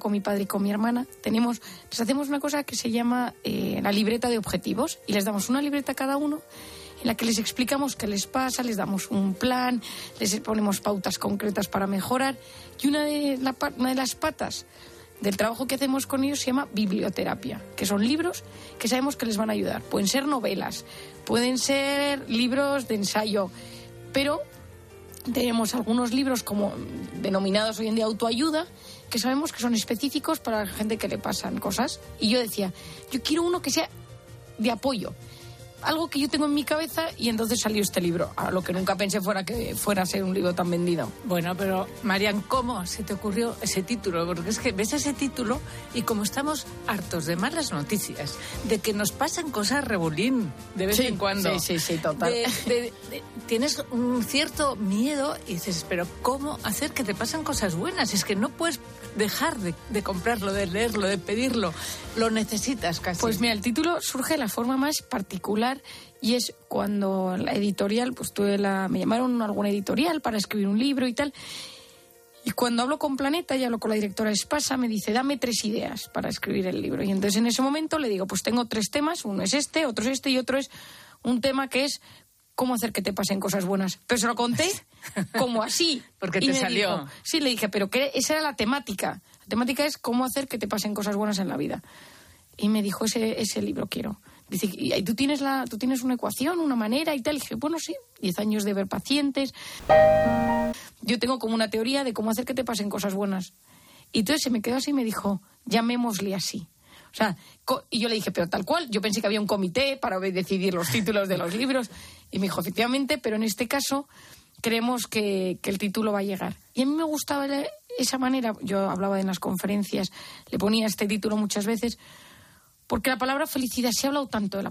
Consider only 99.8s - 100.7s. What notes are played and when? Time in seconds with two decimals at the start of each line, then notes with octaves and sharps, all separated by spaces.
99.90 G#1 D#5 G5
100.25 A#3
100.48 A#5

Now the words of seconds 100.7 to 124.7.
Yo tengo como una teoría de cómo hacer que te pasen cosas buenas. Y entonces se me quedó así y me dijo, llamémosle así. O sea, y yo le dije, pero tal cual, yo pensé que había un comité para decidir los títulos de los libros. Y me dijo, efectivamente, pero en este caso creemos que, que el título va a llegar. Y a mí me gustaba esa manera, yo hablaba en las conferencias, le ponía este título muchas veces, porque la palabra felicidad, se ha hablado tanto de la